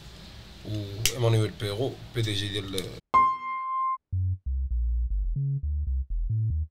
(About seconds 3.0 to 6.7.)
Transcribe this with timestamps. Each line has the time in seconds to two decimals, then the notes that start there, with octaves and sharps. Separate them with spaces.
3.14 C6
4.13 F#2
4.46 C2
4.71 A#1
5.10 G1
5.25 E1
5.36 C#3
5.63 D2
5.87 C2
6.10 E1
6.30 A2
6.50 D#2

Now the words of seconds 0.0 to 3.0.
و إيمانويل بيرو بي دي جي ديال